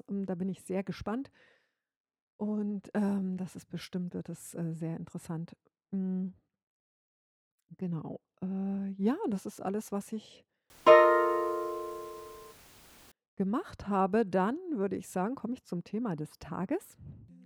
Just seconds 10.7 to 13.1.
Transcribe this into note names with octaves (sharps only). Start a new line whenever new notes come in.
F4 A4 A#4 D#5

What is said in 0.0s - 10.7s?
Und da bin ich sehr gespannt. Und, ähm, das ist bestimmt wird es, äh, sehr interessant. Hm, genau. Äh, ja, das ist alles, was ich